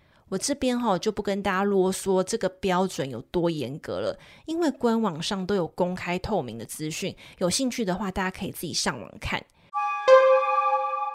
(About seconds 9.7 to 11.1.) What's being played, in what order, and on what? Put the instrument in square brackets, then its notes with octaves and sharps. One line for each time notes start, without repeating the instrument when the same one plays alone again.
[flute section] G#5 D6
[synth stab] C5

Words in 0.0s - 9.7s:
我这边哈就不跟大家啰嗦这个标准有多严格了，因为官网上都有公开透明的资讯，有兴趣的话大家可以自己上网看。